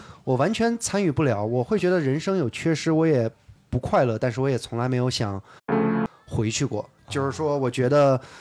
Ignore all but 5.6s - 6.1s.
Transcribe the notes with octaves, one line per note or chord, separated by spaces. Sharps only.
D2 C#3 F3 A3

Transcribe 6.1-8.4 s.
回去过。就是说，我觉得，